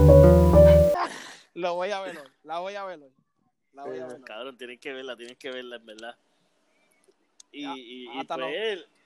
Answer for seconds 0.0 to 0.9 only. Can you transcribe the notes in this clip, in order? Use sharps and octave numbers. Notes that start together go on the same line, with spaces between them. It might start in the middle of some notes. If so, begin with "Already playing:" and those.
Already playing: D#2 D3 B4
C#5
F3
D#2 D5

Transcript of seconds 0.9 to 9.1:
Lo voy a ver hoy. La voy a ver hoy. La voy a ver hoy. Cabrón, tienes que verla, tienes que verla, en verdad. Y, Ya, y, y pues él-